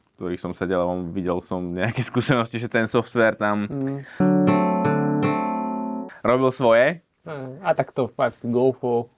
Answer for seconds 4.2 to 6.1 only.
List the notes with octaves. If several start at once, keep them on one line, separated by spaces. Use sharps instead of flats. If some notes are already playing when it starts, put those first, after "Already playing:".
Already playing: D3 F#3
A3 C4
D3
A3 C4